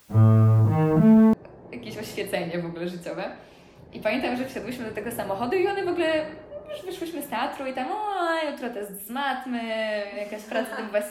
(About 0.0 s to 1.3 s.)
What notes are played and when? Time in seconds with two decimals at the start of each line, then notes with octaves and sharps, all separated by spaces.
0.13 A2
0.69 D#3
1.00 A3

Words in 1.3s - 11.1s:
jakieś oświecenie w ogóle życiowe. I pamiętam, że wsiadłyśmy do tego samochodu i one w ogóle już wyszłyśmy z teatru i tam, o, jutro test z matmy, jakaś praca tam